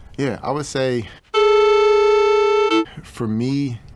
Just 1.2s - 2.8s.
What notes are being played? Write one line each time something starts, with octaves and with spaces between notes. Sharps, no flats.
G#4 A4
E4 A4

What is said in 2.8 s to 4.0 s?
for me,